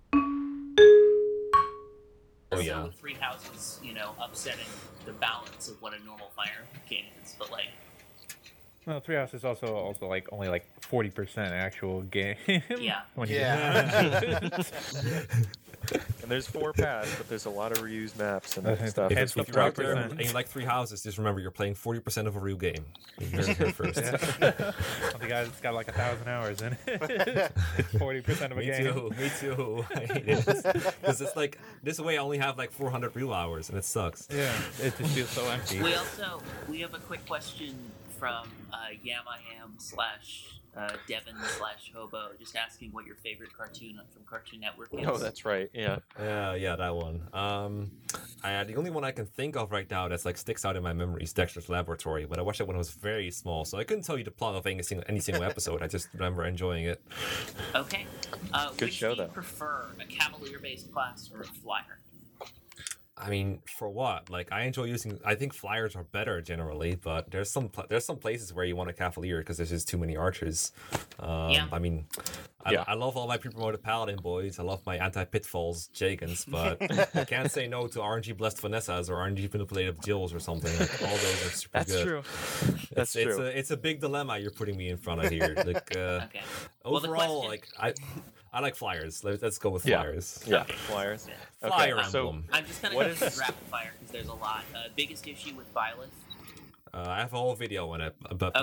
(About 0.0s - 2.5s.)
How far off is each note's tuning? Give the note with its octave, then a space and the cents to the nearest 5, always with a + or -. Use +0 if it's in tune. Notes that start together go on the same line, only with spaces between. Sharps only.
C#4 +35
G#4 +10
C#6 +10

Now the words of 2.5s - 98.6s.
less yeah. so Three Houses, you know, upsetting the balance of what a normal Fire game is. But like, Well, Three House is also also like only like forty percent actual game. Yeah. Yeah. And there's four paths, but there's a lot of reused maps and Okay. stuff. If Hence it's the stuff out there 40%. and you like Three Houses, just remember you're playing 40% of a real game. You heard it here first. the guy that's got like a thousand hours in it. Forty percent of a Me game. too. Me too. I hate it because it's like this way I only have like 400 real hours and it sucks. Yeah, it just feels so empty. we also we have a quick question from uh, Yamayam slash uh, Devon slash Hobo, just asking what your favorite cartoon from Cartoon Network is. Oh, that's right. Yeah. Yeah, yeah, that one. Um, I, the only one I can think of right now that's like sticks out in my memory is Dexter's Laboratory. But I watched it when I was very small, so I couldn't tell you the plot of any single, any single episode. I just remember enjoying it. Okay. Uh, Good which show, do you though. prefer, a Cavalier-based class or a Flyer? I mean, for what? Like, I enjoy using. I think flyers are better generally, but there's some pla- there's some places where you want a cavalier because there's just too many archers. Um, Yeah. I mean, I, Yeah. I love all my pre-promoted paladin boys. I love my anti-pitfalls Jagens, but I can't say no to RNG blessed Vanessas or RNG manipulated Jills or something. Like, all those are super good. That's good. true. That's it's, it's a it's a big dilemma you're putting me in front of here. Like uh, Okay. Well, overall, question- like I I like flyers. Let, us go with Yeah. flyers. yeah. Okay. Flyers. Flyer Okay, so- emblem. I'm just gonna What go is- through rapid fire because there's a lot. Uh, biggest issue with Byleth. Uh, I have a whole video on it, but Okay.